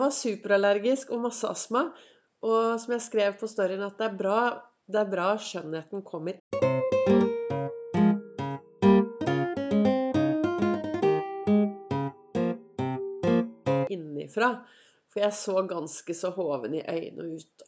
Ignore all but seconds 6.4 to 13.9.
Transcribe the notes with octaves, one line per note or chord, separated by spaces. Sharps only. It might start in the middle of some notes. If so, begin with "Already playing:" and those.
C#5
C3 C5
C5
G3 A#3
A#4
C#3
F3 G#3
C#3
G3 A#3
D#4
C#3 F4
C#4
G#3
C4
C#3 D#4
F4
G#3 F4
D#4
D#4
F4
D#3 G4
G#3
C#3
F3 A#3
C3
F3 A#3
C#3 C5